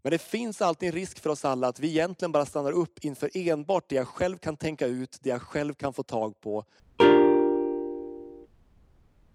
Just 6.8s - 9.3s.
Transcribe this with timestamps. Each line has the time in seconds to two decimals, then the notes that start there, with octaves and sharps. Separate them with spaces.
7.00 D4 F4 G4 A#4